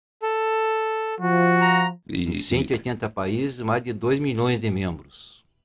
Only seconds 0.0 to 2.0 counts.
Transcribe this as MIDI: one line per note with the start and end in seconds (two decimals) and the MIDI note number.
0.22 1.14 69
1.20 1.90 53
1.20 1.86 66
1.61 1.87 82